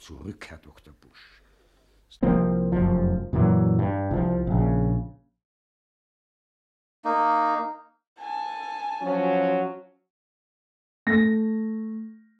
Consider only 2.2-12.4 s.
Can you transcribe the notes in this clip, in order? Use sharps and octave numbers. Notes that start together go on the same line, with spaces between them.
C2 F3 A#3 C4
F1 F#2 F3
F#2 A#2 E3 F#3
G2
C2 F3
A#1 C#3
A#3 D#4
G#5 A5
F3 F#3 C#4
A3 A#6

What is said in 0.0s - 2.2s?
zurück, Herr Dr. Busch. Es